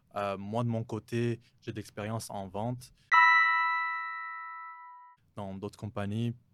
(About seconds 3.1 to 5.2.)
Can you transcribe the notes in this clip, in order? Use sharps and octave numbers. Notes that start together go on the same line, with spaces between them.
B5 E6 A#6 B6